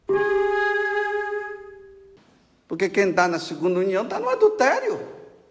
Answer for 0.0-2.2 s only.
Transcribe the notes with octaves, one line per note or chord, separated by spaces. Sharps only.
G4 G#4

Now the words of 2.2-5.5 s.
porque quem está na segunda união está no adultério.